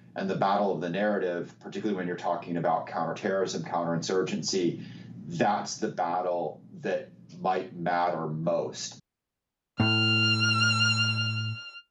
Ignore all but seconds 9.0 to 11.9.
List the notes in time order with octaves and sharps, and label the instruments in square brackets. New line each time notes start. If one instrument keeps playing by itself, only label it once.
[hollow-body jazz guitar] A2 [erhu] F6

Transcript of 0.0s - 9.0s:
And the battle of the narrative, particularly when you're talking about counterterrorism, counterinsurgency, that's the battle that might matter most.